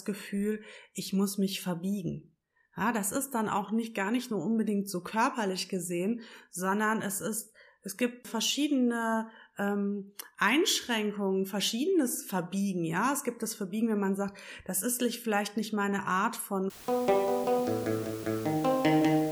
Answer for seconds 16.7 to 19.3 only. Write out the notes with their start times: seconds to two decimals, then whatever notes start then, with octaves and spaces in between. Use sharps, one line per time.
16.88 B3
17.08 G3
17.28 B3
17.47 B3
17.67 A2
17.86 A2
18.06 A2
18.26 A2
18.46 D#3
18.65 C4
18.85 D#3
19.05 D#3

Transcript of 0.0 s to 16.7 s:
Gefühl, ich muss mich verbiegen. Ja, das ist dann auch nicht gar nicht nur unbedingt so körperlich gesehen, sondern es ist es gibt verschiedene ähm, Einschränkungen, verschiedenes Verbiegen. Ja, es gibt das Verbiegen, wenn man sagt, das ist vielleicht nicht meine Art von